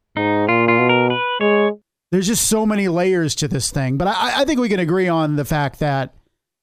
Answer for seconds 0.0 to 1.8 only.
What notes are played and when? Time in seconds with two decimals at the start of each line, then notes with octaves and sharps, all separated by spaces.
0.17 G#2 D#4
0.49 A#2 F4
0.68 F4
0.79 B2
0.89 A#4
1.10 B4
1.41 G#3 C#5